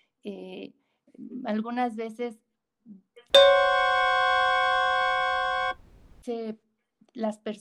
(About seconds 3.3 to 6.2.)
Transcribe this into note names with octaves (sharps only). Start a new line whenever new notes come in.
C5 C#5 F#5 C#6